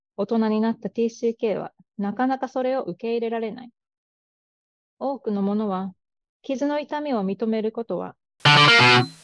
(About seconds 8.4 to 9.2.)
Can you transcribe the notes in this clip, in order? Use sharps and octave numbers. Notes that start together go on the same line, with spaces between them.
D3
D3
A#3
B2